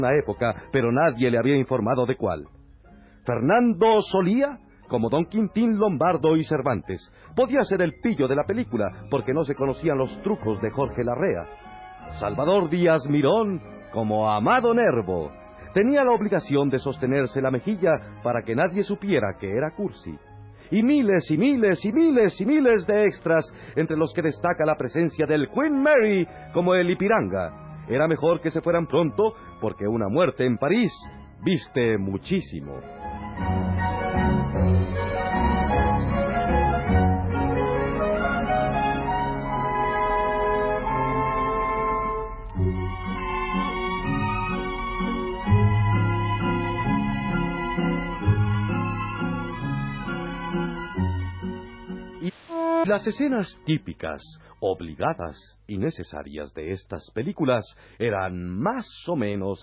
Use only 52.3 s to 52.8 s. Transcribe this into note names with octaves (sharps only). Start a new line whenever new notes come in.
E4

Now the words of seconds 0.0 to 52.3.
una época, pero nadie le había informado de cuál. Fernando Solía, como don Quintín Lombardo y Cervantes, podía ser el pillo de la película, porque no se conocían los trucos de Jorge Larrea. Salvador Díaz Mirón como Amado Nervo. Tenía la obligación de sostenerse la mejilla para que nadie supiera que era cursi. Y miles y miles y miles y miles de extras, entre los que destaca la presencia del Queen Mary como el Ipiranga. Era mejor que se fueran pronto, porque una muerte en París viste muchísimo. Y